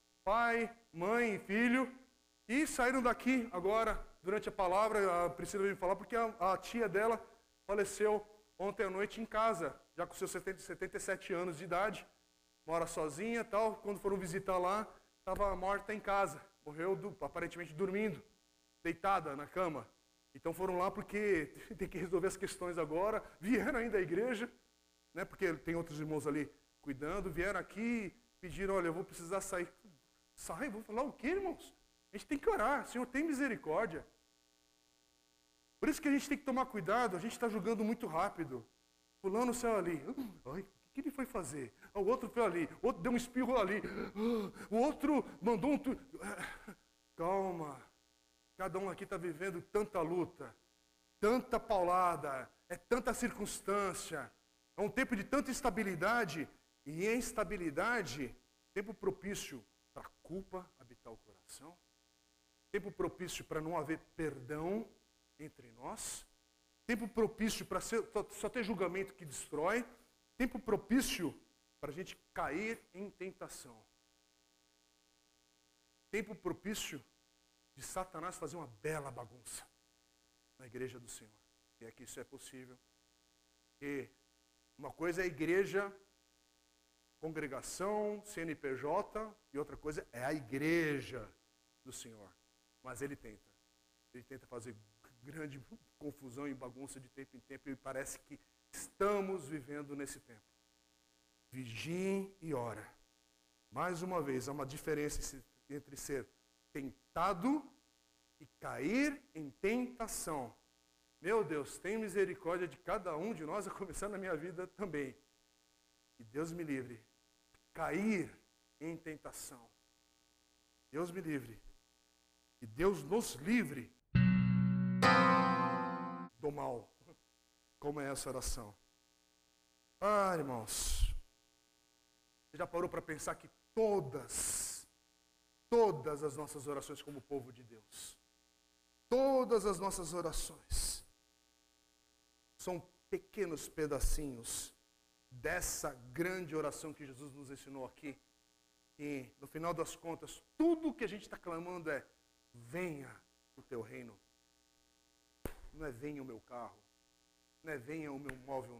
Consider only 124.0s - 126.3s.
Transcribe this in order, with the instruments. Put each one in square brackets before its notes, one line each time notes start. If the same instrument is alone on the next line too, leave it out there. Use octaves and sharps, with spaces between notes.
[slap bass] B2 F#3
[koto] F3 B3 C4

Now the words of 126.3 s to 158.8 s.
do mal. Como é essa oração? Ah, irmãos. Você já parou para pensar que todas, todas as nossas orações como povo de Deus, Todas as nossas orações são pequenos pedacinhos dessa grande oração que Jesus nos ensinou aqui. E, no final das contas, tudo que a gente está clamando é: venha o teu reino. Não é venha o meu carro, não é venha o meu móvel